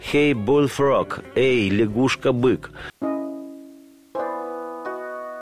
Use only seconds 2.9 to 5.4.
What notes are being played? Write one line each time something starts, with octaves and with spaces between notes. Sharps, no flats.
C#4 E4 D#5
E3 B3 C5 D5
F#4 D#5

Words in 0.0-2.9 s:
«Hey Bullfrog»– «Эй, лягушка-бык».